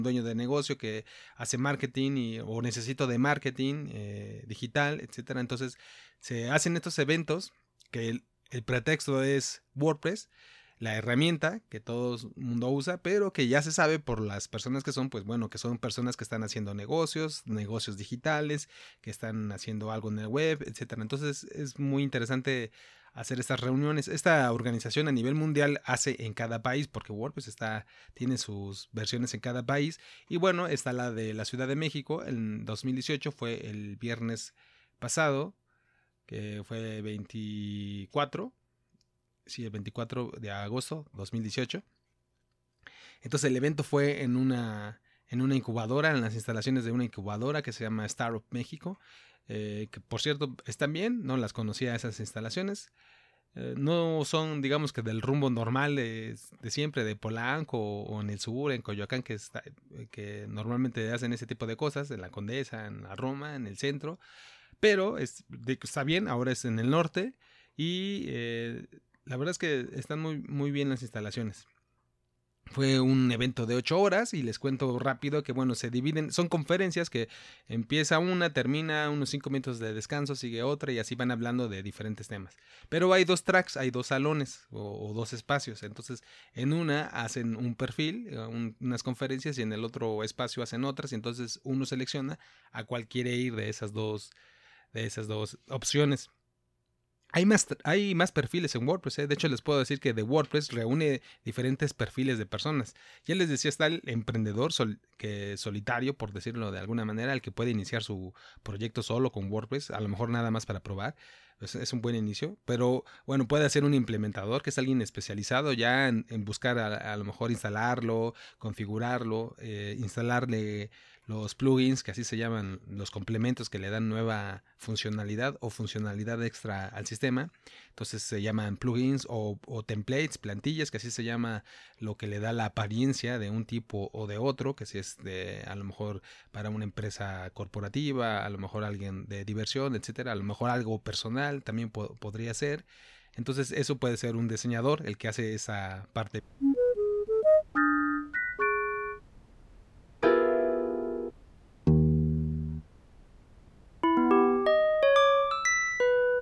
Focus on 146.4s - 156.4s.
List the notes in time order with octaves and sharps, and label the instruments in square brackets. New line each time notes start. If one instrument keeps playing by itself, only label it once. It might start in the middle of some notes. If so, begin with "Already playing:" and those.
[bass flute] C#4
B4
G#4
A4
D#5
[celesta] D4 D#6 F6 G6 A6 A#6
F#6 A#6 B6
G#4 C#6 F#6 A6 D7
[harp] B3 E4 F4 G4 G#4 A#4
[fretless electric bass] D#2
[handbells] E4
B3
G4
D#5
C#5
D6
E6
B6
B4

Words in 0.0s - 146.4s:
dueño de negocio que hace marketing y, o necesito de marketing digital, etcétera. Entonces se hacen estos eventos que el pretexto es WordPress la herramienta que todo el mundo usa, pero que ya se sabe por las personas que son, pues bueno, que son personas que están haciendo negocios, negocios digitales, que están haciendo algo en el web, etcétera. Entonces es muy interesante hacer estas reuniones. Esta organización a nivel mundial hace en cada país, porque WordPress está, tiene sus versiones en cada país. Y bueno, está la de la Ciudad de México, en 2018 fue el viernes pasado, que fue 24 sí, el 24 de agosto 2018. Entonces el evento fue en una, en una incubadora, en las instalaciones de una incubadora que se llama Startup México, eh, que por cierto están bien, no las conocía esas instalaciones. Eh, no son, digamos que del rumbo normal de, siempre, de Polanco o, en el sur, en Coyoacán, que, que normalmente hacen ese tipo de cosas, en la Condesa, en la Roma, en el centro. Pero es, está bien, ahora es en el norte y eh, la verdad es que están muy, muy bien las instalaciones. Fue un evento de ocho horas y les cuento rápido que bueno, se dividen, son conferencias que empieza una, termina unos cinco minutos de descanso, sigue otra y así van hablando de diferentes temas. Pero hay dos tracks, hay dos salones o, dos espacios, entonces en una hacen un perfil, eh, unas conferencias y en el otro espacio hacen otras y entonces uno selecciona a cuál quiere ir de esas dos, de esas dos opciones. Hay más, hay más perfiles en WordPress. ¿eh? De hecho, les puedo decir que de WordPress reúne diferentes perfiles de personas. Ya les decía, está el emprendedor que solitario, por decirlo de alguna manera, el que puede iniciar su proyecto solo con WordPress, a lo mejor nada más para probar. Es, un buen inicio. Pero bueno, puede ser un implementador, que es alguien especializado ya en, buscar a, lo mejor instalarlo, configurarlo, eh, instalarle los plugins, que así se llaman los complementos que le dan nueva funcionalidad o funcionalidad extra al sistema. Entonces se llaman plugins o, templates, plantillas, que así se llama lo que le da la apariencia de un tipo o de otro, que si es de a lo mejor para una empresa corporativa, a lo mejor alguien de diversión, etcétera, a lo mejor algo personal también podría ser. Entonces eso puede ser un diseñador, el que hace esa parte